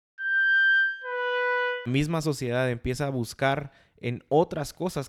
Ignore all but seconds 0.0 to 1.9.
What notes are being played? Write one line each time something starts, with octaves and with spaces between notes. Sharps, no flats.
G6
B4